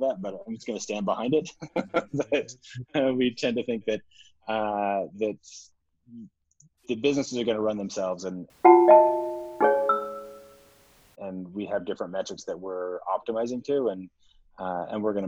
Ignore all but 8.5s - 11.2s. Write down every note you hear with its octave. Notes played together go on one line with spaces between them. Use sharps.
F4 F#4 F#5 A5
D#5 E5 A5
D#4 G#4 C#5
E6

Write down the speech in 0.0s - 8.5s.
that, but I'm just going to stand behind it. but uh, we tend to think that uh, that the businesses are going to run themselves, and